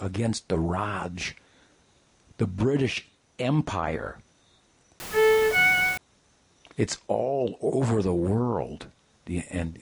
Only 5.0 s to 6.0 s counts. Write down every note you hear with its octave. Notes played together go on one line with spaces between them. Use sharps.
A4
F#5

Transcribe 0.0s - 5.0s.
against the Raj, the British Empire